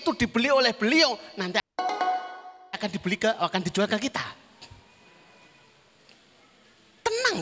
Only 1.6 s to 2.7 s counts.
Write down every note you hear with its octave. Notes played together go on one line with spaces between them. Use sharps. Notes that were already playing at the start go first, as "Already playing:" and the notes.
F#4
G#4
F#4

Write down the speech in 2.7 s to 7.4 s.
akan dibeli ke akan dijual ke kita tenang